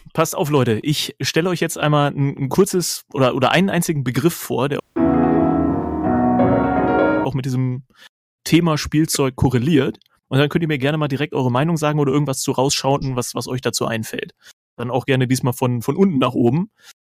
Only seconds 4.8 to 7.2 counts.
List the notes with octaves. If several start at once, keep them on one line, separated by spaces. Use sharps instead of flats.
E2 C#3 E3 E4
F#4
G#4
F#4
E1 D#2 C#3 E4
D#2 D#3 F#3
B1 B2 F#3 F#4
C#2 B2 F#3 C#5
A#4
F#4
G#1 G#2 F#3 G#4
A#4
C#5